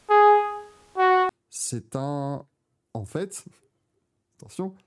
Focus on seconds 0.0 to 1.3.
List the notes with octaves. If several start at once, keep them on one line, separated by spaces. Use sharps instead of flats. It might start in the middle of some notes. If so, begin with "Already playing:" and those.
G#4
F#4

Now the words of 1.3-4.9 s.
c'est un. En fait. Attention.